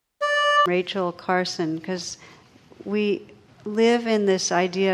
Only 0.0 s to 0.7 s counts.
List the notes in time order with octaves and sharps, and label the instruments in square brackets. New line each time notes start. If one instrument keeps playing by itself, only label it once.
[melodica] D5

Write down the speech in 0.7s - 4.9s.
Rachel Carson, because we live in this idea